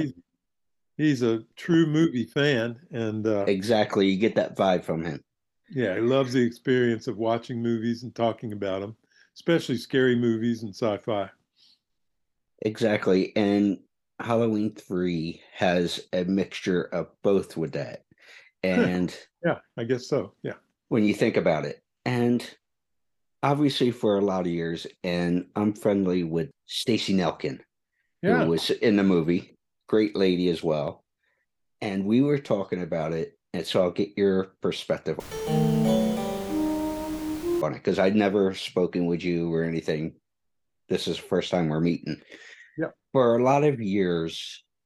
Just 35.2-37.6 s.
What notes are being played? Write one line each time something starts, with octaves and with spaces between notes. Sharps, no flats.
A4
D#3 A3
F#3 B4
G3
D#4
F4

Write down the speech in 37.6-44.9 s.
on it because I'd never spoken with you or anything this is the first time we're meeting. Yep. For a lot of years,